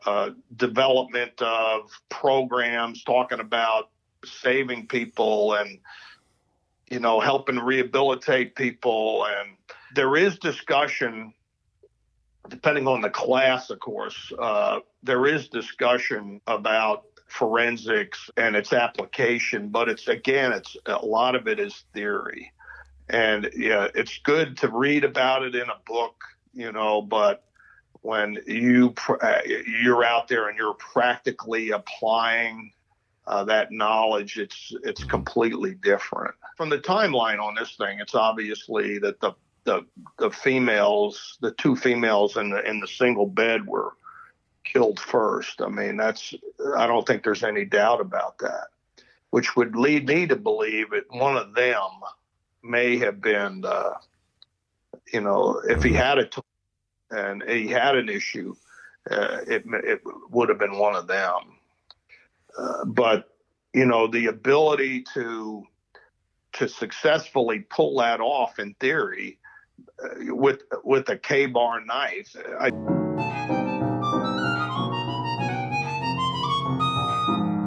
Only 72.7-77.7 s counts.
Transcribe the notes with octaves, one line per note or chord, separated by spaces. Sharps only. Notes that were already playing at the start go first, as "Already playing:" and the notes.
Already playing: F#2 D#3 F#3 A3
D#3 F#3 A3 C#4
B1 A5
G#5
B2 G3 C4 D#4 G5
A5
B1
D6
B2 G3 C4 D#4
E6
F#6
B1 F6
D#6
C6
B2 F#3 A#3 C#6
A#5
B1 B5
A#5
B2 F#3 A#3 G#5
F#5
G5
F#1 G#5
A5
F2 C3 A#5
C6
F#1 B5
D6
C#6
F2 C3
D#6
A#1
G#2 F3